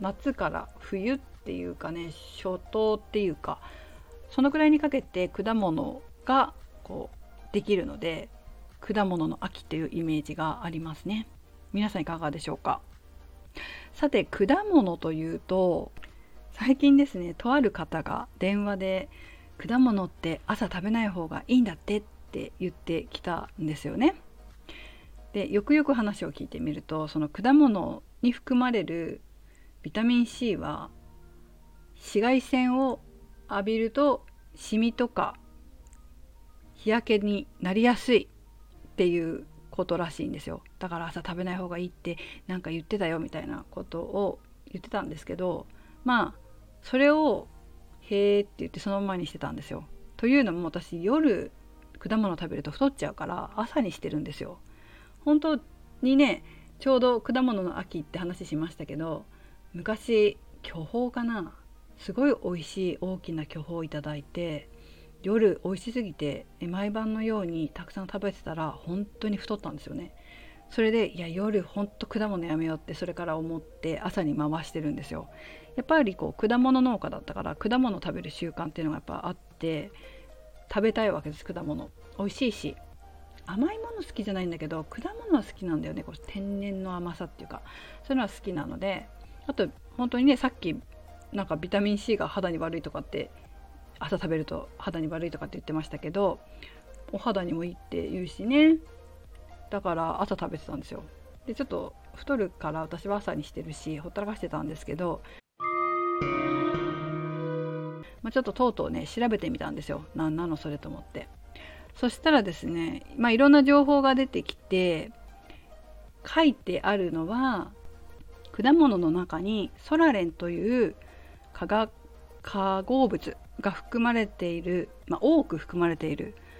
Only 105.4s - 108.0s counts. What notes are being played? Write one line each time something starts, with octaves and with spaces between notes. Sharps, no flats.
F4 D#5 D6 D#6 C7
C#3 D#4 E4
D#3
B4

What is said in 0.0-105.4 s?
夏から冬っていうかね初冬っていうかそのくらいにかけて果物がこうできるので果物の秋というイメージがありますね。皆さんいかがでしょうか？さて果物というと最近ですねとある方が電話で果物って朝食べない方がいいんだってって言ってきたんですよね。でよくよく話を聞いてみるとその果物に含まれる ビタミン C は 紫外線を浴びるとシミとか日焼けになりやすいっていうことらしいんですよだから朝食べない方がいいって何か言ってたよみたいなことを言ってたんですけどまあそれを「へえ」って言ってそのままにしてたんですよ。というのも私夜果物食べると太っちゃうから朝にしてるんですよ。本当にねちょうど果物の秋って話しましたけど昔巨峰かな？すごい美味しい大きな巨峰をいただいて夜美味しすぎて毎晩のようにたくさん食べてたら本当に太ったんですよね。それでいや夜ほんと果物やめようってそれから思って朝に回してるんですよ。やっぱりこう果物農家だったから果物食べる習慣っていうのがやっぱあって食べたいわけです果物。美味しいし甘いもの好きじゃないんだけど果物は好きなんだよね。こう天然の甘さっていうかそういうのは好きなのであと本当にねさっき なんかビタミン C が肌に悪いとかって 朝食べると肌に悪いとかって言ってましたけどお肌にもいいって言うしね。だから朝食べてたんですよ。でちょっと太るから私は朝にしてるしほったらかしてたんですけど、